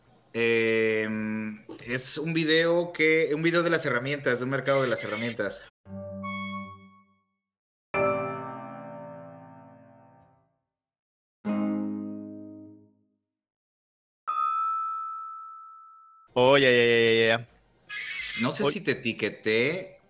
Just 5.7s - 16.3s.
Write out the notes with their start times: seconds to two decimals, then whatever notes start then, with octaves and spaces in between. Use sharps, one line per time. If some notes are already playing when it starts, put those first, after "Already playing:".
5.85 G2 G3
6.24 C#6
7.94 A1 C3 D5 E6 D7
11.45 G#2 G#3 C4 D#4
14.28 D#6 E6